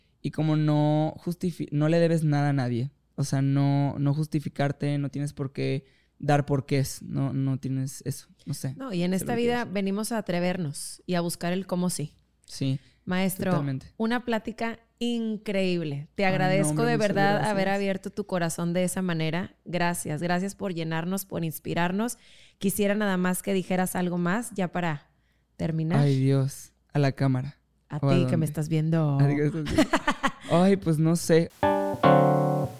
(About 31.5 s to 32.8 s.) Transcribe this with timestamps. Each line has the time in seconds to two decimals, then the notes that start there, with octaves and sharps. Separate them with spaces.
31.63 G3 D4 G#5 A5
32.03 D3 F#3 C4 F#4 F5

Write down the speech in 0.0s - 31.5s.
y como no, no le debes nada a nadie. O sea, no, no justificarte, no tienes por qué dar porqués, no, no tienes eso, no sé. No, y en esta vida venimos a atrevernos y a buscar el cómo sí. Sí. Maestro, una plática increíble. Te agradezco de verdad haber abierto tu corazón de esa manera. Gracias, gracias por llenarnos, por inspirarnos. Quisiera nada más que dijeras algo más ya para terminar. Ay Dios, a la cámara. A ti que me estás viendo. Ay, pues no sé.